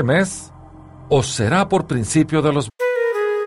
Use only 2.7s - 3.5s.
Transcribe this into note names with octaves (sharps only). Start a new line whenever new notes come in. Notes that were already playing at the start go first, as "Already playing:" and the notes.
B4
A#4
G#4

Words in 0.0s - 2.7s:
mes os será por principio de los